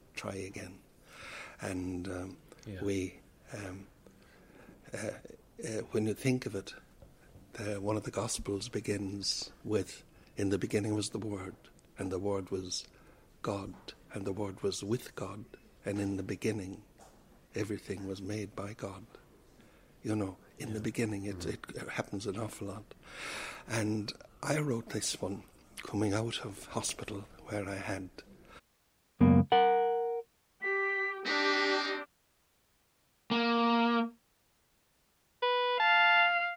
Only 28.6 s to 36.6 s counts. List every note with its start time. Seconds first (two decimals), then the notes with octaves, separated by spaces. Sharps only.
29.21 C#2 F#2 A#3 B3
29.52 A#4 F#5
30.62 G4 B6
31.26 C4 D4 D#4 G4 B6
33.31 A#3
35.42 B4
35.80 F5 A5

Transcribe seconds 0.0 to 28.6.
Try again. And um, yeah. we, um, uh, uh, when you think of it, the, one of the Gospels begins with, In the beginning was the Word, and the Word was God, and the Word was with God, and in the beginning everything was made by God. You know, in yeah. the beginning it, mm-hmm. it happens an awful lot. And I wrote this one coming out of hospital where I had